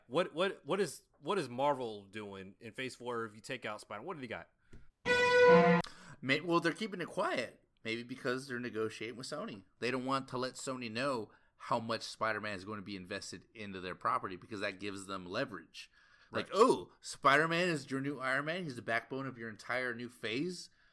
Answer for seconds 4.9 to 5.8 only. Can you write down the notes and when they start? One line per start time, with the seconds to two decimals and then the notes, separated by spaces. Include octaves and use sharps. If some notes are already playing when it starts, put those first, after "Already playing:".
5.07 B4
5.49 F3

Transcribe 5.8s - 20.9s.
May, well, they're keeping it quiet. Maybe because they're negotiating with Sony. They don't want to let Sony know how much Spider-Man is going to be invested into their property because that gives them leverage. Like, oh, Spider-Man is your new Iron Man. He's the backbone of your entire new phase.